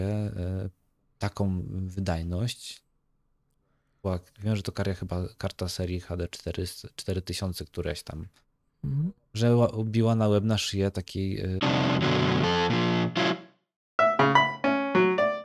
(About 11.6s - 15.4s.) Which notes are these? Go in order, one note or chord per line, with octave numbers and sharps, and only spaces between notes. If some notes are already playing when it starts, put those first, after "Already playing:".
F2 C3 G3 C4 D4 D#4
F#2 B2 D3 F#3
F2 A4
A#2 F3
F#3 C#4 E4 F4
E5
C#3
B5
C#4
F#3
D5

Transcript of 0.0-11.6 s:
e, taką wydajność. Była, wiem, że to karta chyba karta serii HD 400 4000 któreś tam, Mhm. że ła- ubiła na łeb na szyję takiej e,